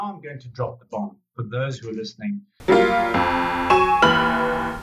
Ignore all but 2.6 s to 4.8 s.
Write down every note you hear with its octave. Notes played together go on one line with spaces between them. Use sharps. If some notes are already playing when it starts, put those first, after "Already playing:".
F#3 G3 A#3 F4
F2
F#3 G#5 C#6 E7
D#2 E3 B5 F6 F#7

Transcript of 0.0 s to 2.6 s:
I'm going to drop the bomb for those who are listening,